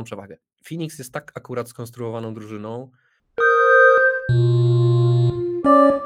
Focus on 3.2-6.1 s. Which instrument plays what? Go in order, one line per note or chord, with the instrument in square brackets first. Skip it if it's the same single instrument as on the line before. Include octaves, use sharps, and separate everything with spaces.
[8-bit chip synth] A#4 D#6 [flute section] C5 G6
[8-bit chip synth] B2 [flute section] F4
[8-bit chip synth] C#4 D5 [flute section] C#5 D6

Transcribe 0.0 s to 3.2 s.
przewagę. Phoenix jest tak akurat skonstruowaną drużyną,